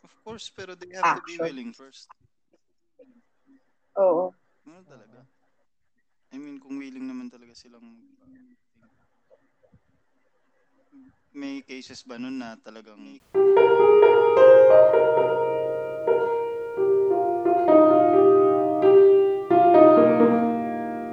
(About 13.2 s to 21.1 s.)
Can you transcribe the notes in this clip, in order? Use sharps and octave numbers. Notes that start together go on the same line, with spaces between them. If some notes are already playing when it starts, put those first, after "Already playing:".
G4
A#4
G#4
A#4
C5
D#5
A#4
A#4
A#4
G4
F4
F4
D#4
F4
G4
G4
F4
D#4
A#3
A#3